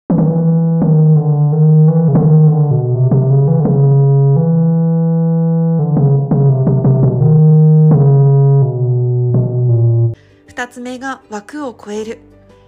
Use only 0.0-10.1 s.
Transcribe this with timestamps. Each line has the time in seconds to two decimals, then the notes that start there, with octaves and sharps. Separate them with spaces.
0.10 E3
0.18 D#3
0.27 E3
0.82 D#3
1.16 D3
1.52 D#3
1.88 E3
2.08 C#3
2.15 D3
2.23 D#3
2.47 D3
2.71 B2
2.95 C3
3.11 C3
3.30 C#3
3.48 E3
3.60 D3
3.65 C#3
4.36 E3
5.79 D3
5.97 C#3
6.31 C#3
6.49 C3
6.67 C3
6.84 C3
7.03 B2
7.21 D#3
7.91 C#3
8.62 B2
9.34 B2
9.69 A#2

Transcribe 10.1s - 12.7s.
2つ目が枠を超える。